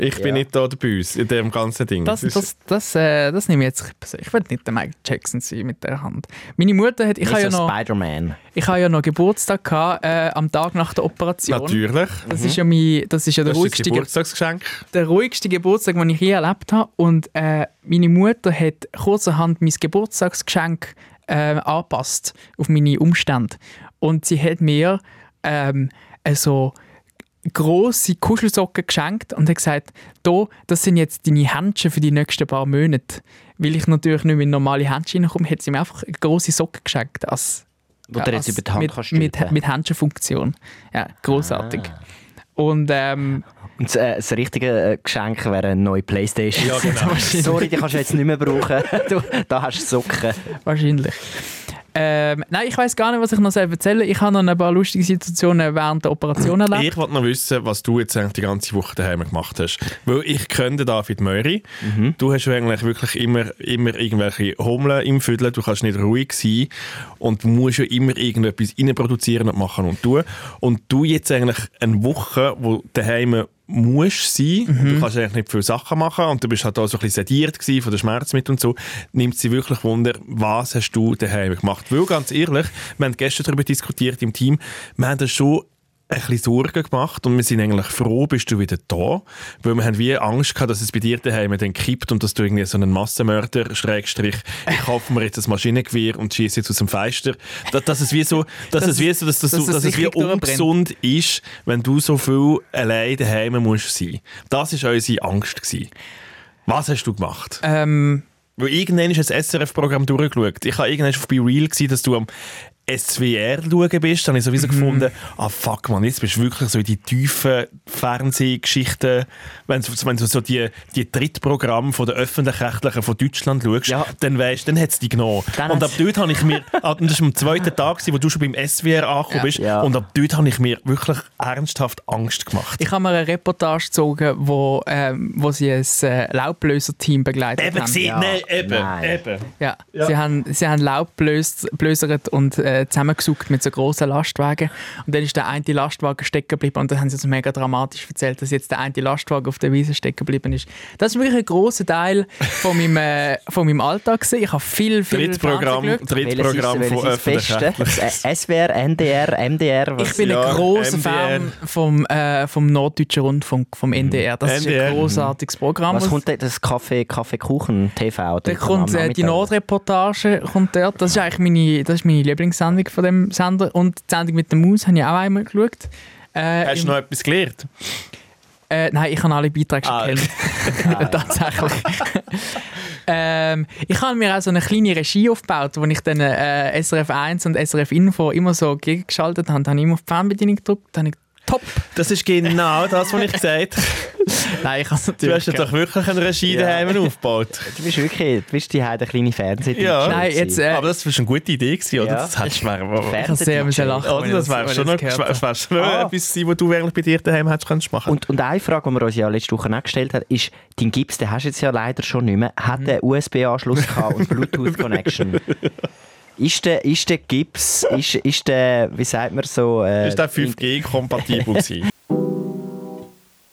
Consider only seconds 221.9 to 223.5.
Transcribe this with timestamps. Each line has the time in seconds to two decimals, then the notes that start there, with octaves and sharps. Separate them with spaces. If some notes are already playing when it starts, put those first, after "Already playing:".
222.10 D#3 F#3 G3 B3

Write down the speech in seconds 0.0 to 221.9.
Ich ja. bin nicht da dabei in dem ganzen Ding. Das, das, das, das, äh, das nehme ich jetzt Ich will nicht der Michael Jackson sein mit der Hand. Meine Mutter hat, ich habe ja noch, Spider-Man. Ich habe ja noch Geburtstag gehabt, äh, am Tag nach der Operation. Natürlich. Das mhm. ist ja, mein, das ist ja der, ruhigste Geburtstagsgeschenk. der ruhigste Geburtstag, den ich je erlebt habe. Und äh, meine Mutter hat kurzerhand mein Geburtstagsgeschenk äh, angepasst auf meine Umstände. Und sie hat mir ähm, also grosse Kuschelsocken geschenkt und hat gesagt, da, das sind jetzt deine Händchen für die nächsten paar Monate. Weil ich natürlich nicht mit normalen Händchen reinkomme, hat sie mir einfach grosse Socken geschenkt als wo ja, du jetzt über die Hand mit, kannst mit, mit Händchenfunktion. Ja, großartig. Ah. Und, ähm, und äh, das richtige äh, Geschenk wäre eine neue Playstation. Ja, genau. Sorry, die kannst du jetzt nicht mehr brauchen. Du, da hast du Socken. Wahrscheinlich. Ähm, nein, ich weiß gar nicht, was ich noch erzählen Ich habe noch ein paar lustige Situationen während der Operation erlebt. Ich wollte noch wissen, was du jetzt eigentlich die ganze Woche daheim gemacht hast. Weil ich kenne David Möri. Mhm. Du hast eigentlich wirklich immer, immer irgendwelche Hummeln im Viertel. Du kannst nicht ruhig sein und du musst ja immer irgendetwas produzieren und machen und tun. Und du jetzt eigentlich eine Woche, wo daheim musst sein. Mhm. Du kannst eigentlich nicht viele Sachen machen und du bist halt auch so ein bisschen sediert von den Schmerzmitteln und so. Nimmt sie wirklich Wunder, was hast du daheim gemacht? Weil ganz ehrlich, wir haben gestern darüber diskutiert im Team, wir haben das schon ein bisschen Sorgen gemacht und wir sind eigentlich froh, bist du wieder da, weil wir haben wie Angst gehabt, dass es bei dir daheim dann kippt und dass du irgendwie so einen Massenmörder, Schrägstrich, ich kaufe mir jetzt das Maschinengewehr und schieße jetzt aus dem Fenster, dass, dass es wie so, dass das, es wie so, dass, das, dass, dass es wie ungesund ist, wenn du so viel allein daheim musst sein. Das war unsere Angst gewesen. Was hast du gemacht? Ähm, weil irgendwann ist das SRF-Programm durchgeschaut. Ich habe irgendwann auf «Be Real» gesehen, dass du am SWR schauen bist, dann habe ich sowieso Mhm. gefunden, ah fuck man, jetzt bist du wirklich so in die tiefen Fernsehgeschichten, wenn du, wenn du so die, die Drittprogramme von der Öffentlich-Rechtlichen von Deutschland schaust, Ja. dann weißt dann hat es dich genommen. Dann und ab dort habe ich mir, das war am zweiten Tag, wo du schon beim SWR angekommen Ja. bist, Ja. und ab dort habe ich mir wirklich ernsthaft Angst gemacht. Ich habe mir eine Reportage gezogen, wo, ähm, wo sie ein äh, Laubbläser-Team begleitet Eben haben. gesehen, Ja. nein, eben, Nein. eben. Ja, Ja. Sie, haben, sie haben Laub blös- blösert und äh, zusammengesucht mit so grossen Lastwagen. Und dann ist der eine Lastwagen stecken geblieben und dann haben sie so mega dramatisch erzählt, dass jetzt der eine Lastwagen auf der Wiese stecken geblieben ist. Das ist wirklich ein grosser Teil von meinem, äh, von meinem Alltag. Gewesen. Ich habe viel, viel Drittprogramm. Drittprogramm ist, von ist das? Öffentlich-Rechtlich. Äh, SWR, NDR, MDR? Was? Ich bin Ja, ein grosser MDR. Fan vom, äh, vom Norddeutschen Rundfunk, vom NDR. Das ist NDR. ein großartiges Programm. was kommt? Das Kaffee, Kaffee Kuchen TV? Da kommt äh, die? Nordreportage kommt dort. Das ist eigentlich meine, das ist meine Lieblingssendung von dem Sender. Und die Sendung mit der Maus habe ich auch einmal geschaut. Äh, Hast du noch etwas gelernt? äh, nein, ich habe alle Beiträge schon Ah. kennt. Tatsächlich. ähm, ich habe mir auch so eine kleine Regie aufgebaut, wo ich dann äh, SRF 1 und SRF Info immer so gegengeschaltet habe. Da habe ich immer auf die Fernbedienung gedrückt. Dann habe ich top. Das ist genau das, was ich gesagt habe. Nein, ich habe es Du natürlich hast dir doch wirklich eine Regie Ja. daheim aufgebaut. Du bist wirklich, du bist die eine kleine Fernseh. Ja. Nein, jetzt, äh, Aber das war eine gute Idee, gewesen, oder? Ja. Das hättest du mir... ich habe sehr müssen lachen. Oder wenn ich das wäre schon noch wär schon noch Ah. etwas gewesen, was du während bei dir daheim hättest können machen Und, und eine Frage, die wir uns ja letzte Woche auch gestellt haben, ist, dein Gips, den hast du jetzt ja leider schon nicht mehr, hat der USB-Anschluss gehabt und Bluetooth-Connection? Ist der, ist der Gips, ist, ist der, wie sagt man so... Äh, Ist der 5G-kompatibel gewesen?